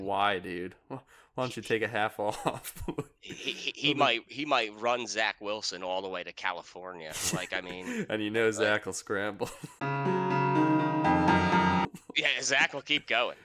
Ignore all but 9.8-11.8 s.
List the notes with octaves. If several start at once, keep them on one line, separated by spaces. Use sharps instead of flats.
C#3
F#3
C#3
D#3
D#3
F2
F#2
F#2